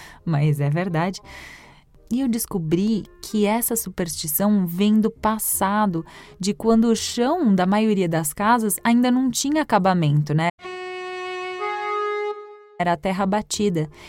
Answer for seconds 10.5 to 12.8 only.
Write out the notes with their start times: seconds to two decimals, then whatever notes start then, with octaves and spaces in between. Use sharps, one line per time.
10.61 F#4
11.60 G#4